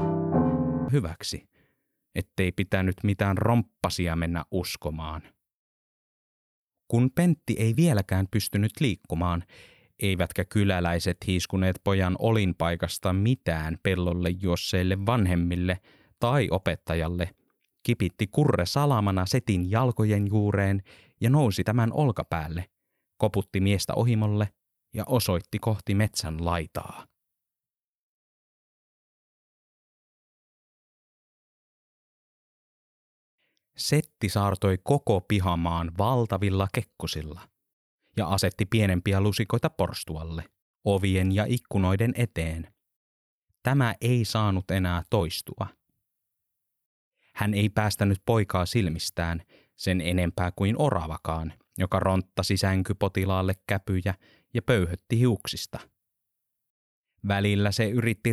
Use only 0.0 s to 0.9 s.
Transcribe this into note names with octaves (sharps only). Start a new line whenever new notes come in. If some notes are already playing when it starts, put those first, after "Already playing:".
Already playing: G2 E3 G3 D4
E2 D3 C4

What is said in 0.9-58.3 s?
hyväksi, ettei pitänyt mitään romppasia mennä uskomaan. Kun Pentti ei vieläkään pystynyt liikkumaan, eivätkä kyläläiset hiiskuneet pojan olinpaikasta mitään pellolle juosseille vanhemmille tai opettajalle, kipitti kurre salamana setin jalkojen juureen ja nousi tämän olkapäälle, koputti miestä ohimolle ja osoitti kohti metsän laitaa. Setti saartoi koko pihamaan valtavilla kekkosilla ja asetti pienempiä lusikoita porstualle, ovien ja ikkunoiden eteen. Tämä ei saanut enää toistua. Hän ei päästänyt poikaa silmistään sen enempää kuin oravakaan, joka ronttasi sänkypotilaalle käpyjä ja pöyhötti hiuksista. Välillä se yritti